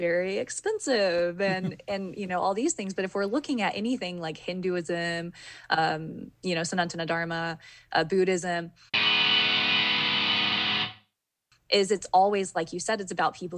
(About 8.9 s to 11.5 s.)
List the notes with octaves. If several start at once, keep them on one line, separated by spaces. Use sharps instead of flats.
G#2 B3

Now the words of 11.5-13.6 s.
is it's always like you said it's about people